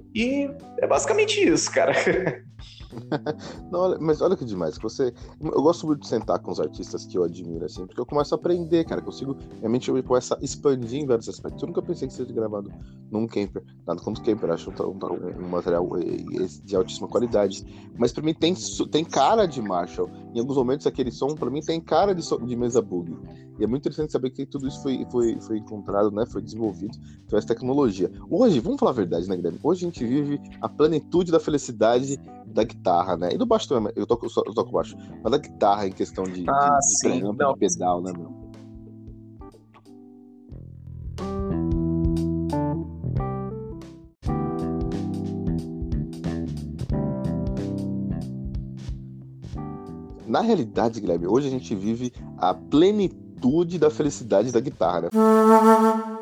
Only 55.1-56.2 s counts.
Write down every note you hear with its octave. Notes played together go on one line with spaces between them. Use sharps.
A3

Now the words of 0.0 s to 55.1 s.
E é basicamente isso, cara. Não, olha, mas olha que demais. Você, eu gosto muito de sentar com os artistas que eu admiro, assim, porque eu começo a aprender, cara. Consigo. Minha mente começa a expandir em vários aspectos. Eu nunca pensei que seja gravado num camper. Nada contra o camper, acho um, um, um, material eh, de altíssima qualidade. Mas pra mim tem, tem cara de Marshall. Em alguns momentos, aquele som, pra mim, tem cara de, de mesa bug. E é muito interessante saber que tudo isso foi, foi, foi encontrado, né? Foi desenvolvido através da tecnologia. Hoje, vamos falar a verdade, né, Guilherme? Hoje a gente vive a plenitude da felicidade da guitarra, né? E do baixo também, eu toco, eu toco baixo. Mas da guitarra em questão de, ah, de, sim. de, de pedal, né, meu? Na realidade, Guilherme, hoje a gente vive a plenitude da felicidade da guitarra, né?